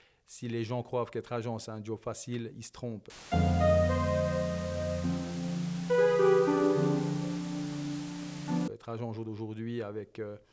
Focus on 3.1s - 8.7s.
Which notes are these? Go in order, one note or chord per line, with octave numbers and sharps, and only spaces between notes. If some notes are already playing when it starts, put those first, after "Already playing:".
F2 D3 F3 G#3 B3 F5
D#5
C5
D3 F3 C4
B4
G#4
B4
G4
D4
D3 F3 C4
F3 B3 D4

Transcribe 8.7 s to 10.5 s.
Être agent au jour d'aujourd'hui, avec